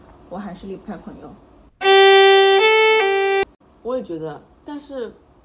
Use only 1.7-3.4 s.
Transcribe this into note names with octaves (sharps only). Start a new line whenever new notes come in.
G4
A4
G4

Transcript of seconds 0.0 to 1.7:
我还是离不开朋友。